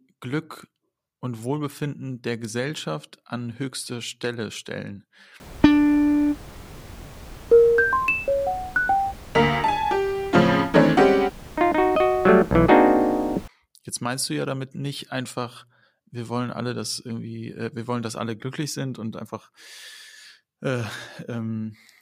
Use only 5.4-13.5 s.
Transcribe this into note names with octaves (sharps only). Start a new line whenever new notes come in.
D4
A#4
G6
C6
E7
C#5
F#5
F#6
G5
D2 A#3 A#4 B6 F7
G#5 A5
G4
A2 C#3 F3 C4 C#4 F4
D#3 E3 A3 C4 D4 C#5
G3 G#3 C4 C#4 G4 F#5
D#4 F4
D#4 F#4
F#4 D#5
F#3 G3 A3
B1 E3
A#3 C4 D4 D#4 F#4 G#4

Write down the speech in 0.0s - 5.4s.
Glück und Wohlbefinden der Gesellschaft an höchste Stelle stellen.